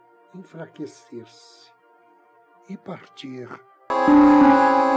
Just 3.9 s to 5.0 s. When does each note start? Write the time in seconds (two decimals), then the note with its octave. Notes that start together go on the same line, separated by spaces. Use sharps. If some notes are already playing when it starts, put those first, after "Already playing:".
Already playing: C4 E4 G#4 C#5
4.08 D4
4.41 C#4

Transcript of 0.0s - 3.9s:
enfraquecer-se e partir